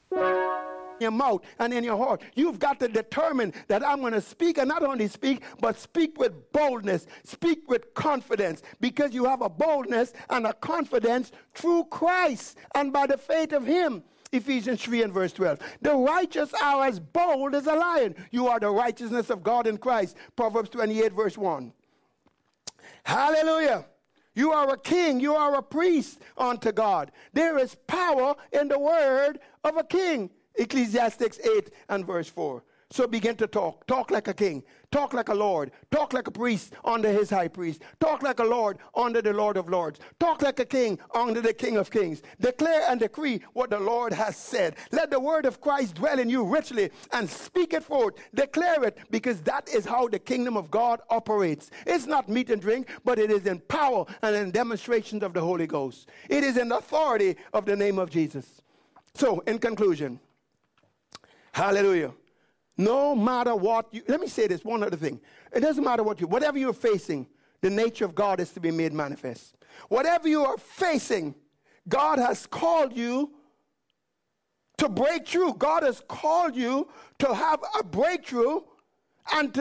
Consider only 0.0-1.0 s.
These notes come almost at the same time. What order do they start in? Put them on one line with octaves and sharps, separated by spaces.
F#4 D#4 C#5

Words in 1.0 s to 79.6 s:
your mouth and in your heart. You've got to determine that I'm going to speak, and not only speak, but speak with boldness, speak with confidence, because you have a boldness and a confidence through Christ and by the faith of Him. Ephesians 3 and verse 12. The righteous are as bold as a lion. You are the righteousness of God in Christ. Proverbs 28 verse 1. Hallelujah. You are a king. You are a priest unto God. There is power in the word of a king. Ecclesiastes 8 and verse 4. So begin to talk. Talk like a king. Talk like a lord. Talk like a priest under his high priest. Talk like a lord under the Lord of lords. Talk like a king under the King of kings. Declare and decree what the Lord has said. Let the word of Christ dwell in you richly and speak it forth. Declare it because that is how the kingdom of God operates. It's not meat and drink, but it is in power and in demonstrations of the Holy Ghost. It is in authority of the name of Jesus. So, in conclusion, hallelujah. No matter what you, let me say this one other thing. It doesn't matter what you, whatever you're facing, the nature of God is to be made manifest. Whatever you are facing, God has called you to break through. God has called you to have a breakthrough and to